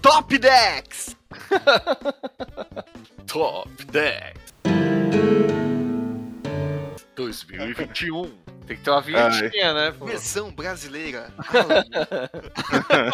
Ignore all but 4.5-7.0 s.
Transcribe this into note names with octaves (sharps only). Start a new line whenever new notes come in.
D3 F3 G3 A#3 E4
B2 G#3 A3
A2
F#2 D3